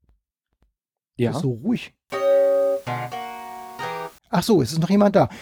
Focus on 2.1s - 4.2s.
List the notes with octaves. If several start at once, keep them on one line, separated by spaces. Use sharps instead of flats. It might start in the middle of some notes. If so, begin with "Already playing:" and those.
C#4 G4 C#5 D#5
B2 D3 G#3 F4
A#3 F#4
E3 G4 G#4 A#4